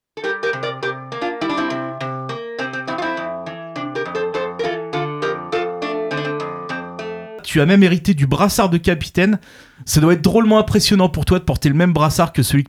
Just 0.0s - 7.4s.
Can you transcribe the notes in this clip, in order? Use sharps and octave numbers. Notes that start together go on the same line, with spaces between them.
A4
G3 G4 A#4
G4 A#4
C3
A#4 D5
C3 G4 A#4
A#3
D4 F4
G3 E4
D4
C4 E4
C3
C3
A#3
C3 C4
C4
F2 C4 E4
F4
C4 E4
F2
E3
C3 D4
G4 A#4
F2
A4 C5
F2 A4 C5
A#4
E3 F4 A4
D3 F4 A4
F2 G4 A#4
F2 F4 A4
A3 D4
D3 C4
D4
C4
F2
F2 C4
A3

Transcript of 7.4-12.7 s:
Tu as même hérité du brassard de capitaine. Ça doit être drôlement impressionnant pour toi de porter le même brassard que celui que